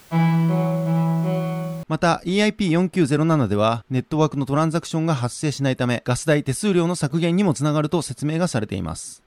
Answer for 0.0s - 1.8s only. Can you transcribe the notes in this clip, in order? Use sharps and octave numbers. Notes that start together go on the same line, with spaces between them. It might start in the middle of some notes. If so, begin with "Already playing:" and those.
E3
F#3
E3
F#3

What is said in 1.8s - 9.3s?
また EIP4907 ではネットワークのトランザクションが発生しないため、ガス代手数料の削減にもつながると説明がされています。